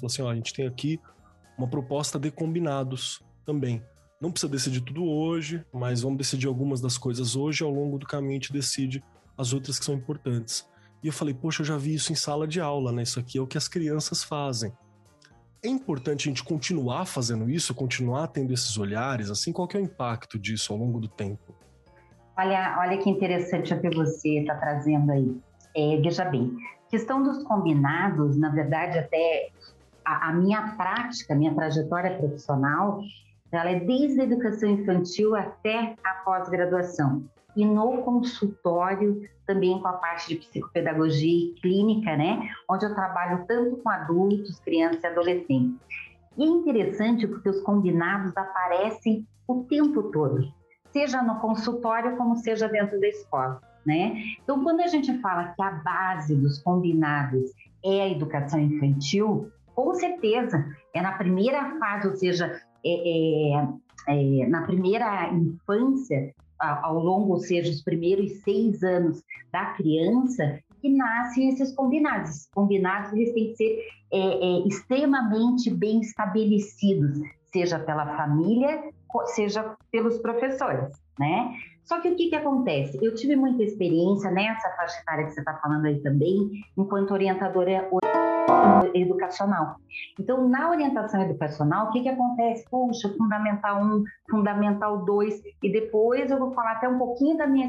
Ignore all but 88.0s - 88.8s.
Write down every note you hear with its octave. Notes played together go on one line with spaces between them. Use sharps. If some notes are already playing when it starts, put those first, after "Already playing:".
A4 A#4 D#5 E5
E4
D#3 F3 B3
G#2 G3